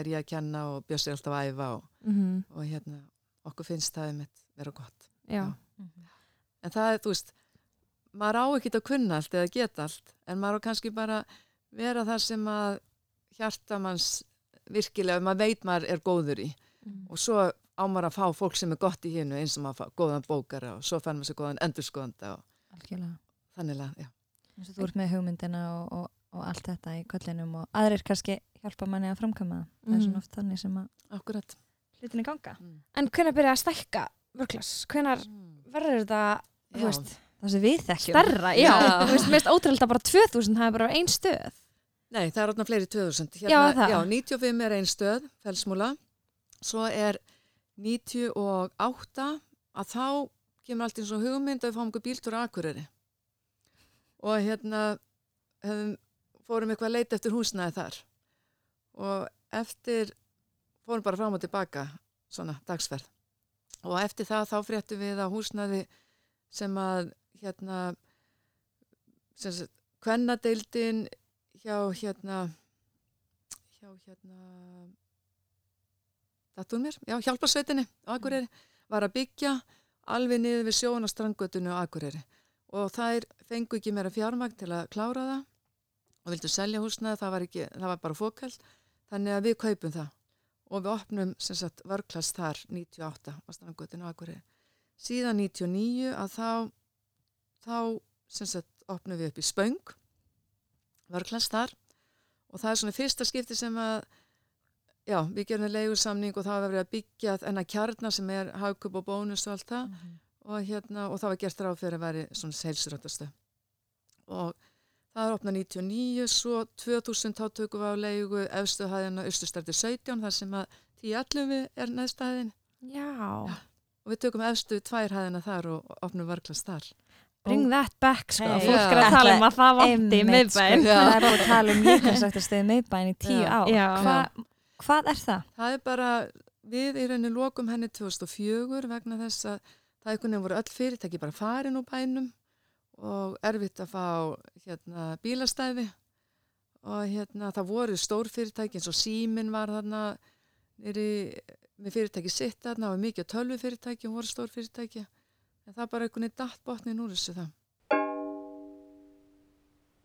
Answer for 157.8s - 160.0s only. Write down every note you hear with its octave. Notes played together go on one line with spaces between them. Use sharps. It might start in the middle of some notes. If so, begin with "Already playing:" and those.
D4 G4 B4 D#5 G#5